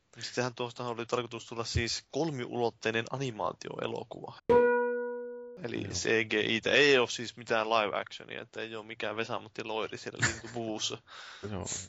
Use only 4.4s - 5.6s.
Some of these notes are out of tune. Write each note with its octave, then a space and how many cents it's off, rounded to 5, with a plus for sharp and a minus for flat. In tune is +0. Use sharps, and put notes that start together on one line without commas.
B4 -30